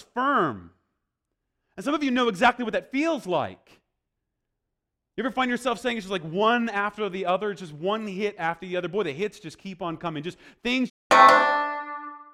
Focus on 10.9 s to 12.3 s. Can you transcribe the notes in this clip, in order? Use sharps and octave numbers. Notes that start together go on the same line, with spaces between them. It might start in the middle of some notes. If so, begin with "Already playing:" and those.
C3 A3
D4